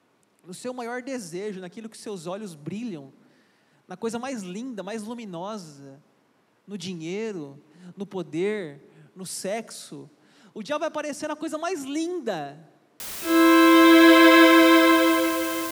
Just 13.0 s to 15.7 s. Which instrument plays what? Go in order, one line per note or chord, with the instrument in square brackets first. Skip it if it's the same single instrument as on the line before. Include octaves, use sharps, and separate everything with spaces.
[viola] E4 C5